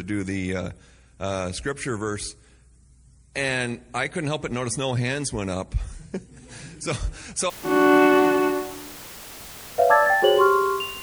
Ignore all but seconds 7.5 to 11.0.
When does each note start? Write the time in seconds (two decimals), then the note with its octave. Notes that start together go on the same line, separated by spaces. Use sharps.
7.67 D4 F#4
9.78 B4 C#5 E5 F5
9.89 D5 A5 D6 E6 G#6 A6
10.06 G5 A6
10.22 F#4 G#4 C5 C#5 F#7
10.37 G4 C6 C#6 F6
10.80 F7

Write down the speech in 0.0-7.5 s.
do the uh, uh, scripture verse. And I couldn't help but notice no hands went up. so, so